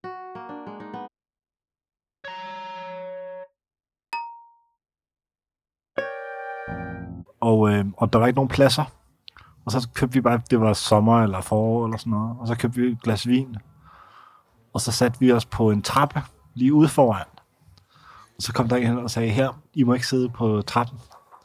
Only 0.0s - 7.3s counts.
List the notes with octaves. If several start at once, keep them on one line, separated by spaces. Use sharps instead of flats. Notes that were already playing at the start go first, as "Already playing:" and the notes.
F#4
A#3
D4
G#3
D#4
B3
C#5 A#5
A#5
A#4 C#5 D5 G5
A1 F2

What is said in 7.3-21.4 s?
Og, øh, og der var ikke nogen pladser. Og så købte vi bare, det var sommer eller forår eller sådan noget, og så købte vi et glas vin. Og så satte vi os på en trappe lige ude foran. Så kom der en hen og sagde, her, I må ikke sidde på trappen.